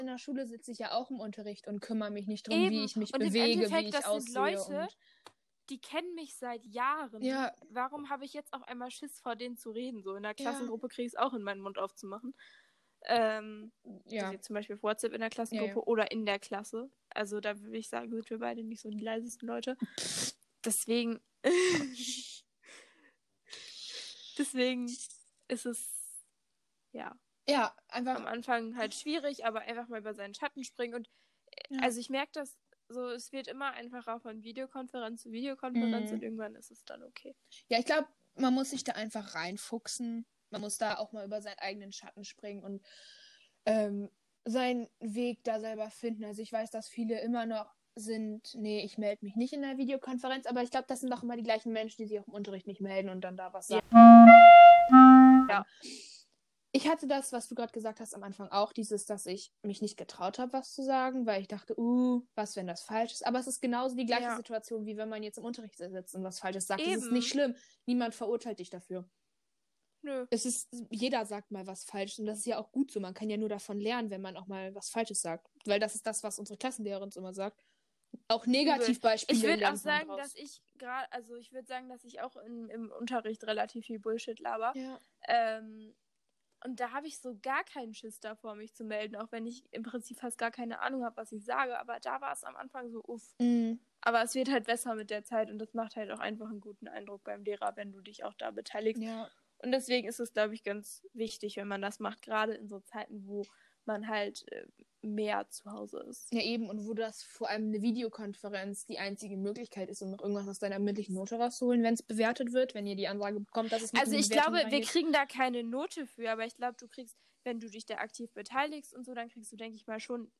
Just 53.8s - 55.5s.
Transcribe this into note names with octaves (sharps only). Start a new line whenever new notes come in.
A#3
F5
C4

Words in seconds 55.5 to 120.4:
Ja. Ich hatte das, was du gerade gesagt hast am Anfang auch, dieses, dass ich mich nicht getraut habe, was zu sagen, weil ich dachte, uh, was, wenn das falsch ist. Aber es ist genauso die gleiche Ja. Situation, wie wenn man jetzt im Unterricht sitzt und was Falsches sagt. Es ist Eben. nicht schlimm. Niemand verurteilt dich dafür. Nö. Es ist, jeder sagt mal was Falsches und das ist ja auch gut so. Man kann ja nur davon lernen, wenn man auch mal was Falsches sagt. Weil das ist das, was unsere Klassenlehrerin uns immer sagt. Auch Negativbeispiele. Ich würde auch sagen, draus. dass ich gerade, also ich würde sagen, dass ich auch in, im Unterricht relativ viel Bullshit laber. Ja. Ähm, und da habe ich so gar keinen Schiss davor, mich zu melden, auch wenn ich im Prinzip fast gar keine Ahnung habe, was ich sage. Aber da war es am Anfang so, uff. Mhm. Aber es wird halt besser mit der Zeit und das macht halt auch einfach einen guten Eindruck beim Lehrer, wenn du dich auch da beteiligst. Ja. Und deswegen ist es, glaube ich, ganz wichtig, wenn man das macht, gerade in so Zeiten, wo man halt äh, mehr zu Hause ist. Ja, eben, und wo das vor allem eine Videokonferenz die einzige Möglichkeit ist, um noch irgendwas aus deiner mündlichen Note rauszuholen, wenn es bewertet wird, wenn ihr die Ansage bekommt, dass es Also ich Bewertung glaube, wir kriegen da keine Note für, aber ich glaube, du kriegst, wenn du dich da aktiv beteiligst und so, dann kriegst du, denke ich mal, schon.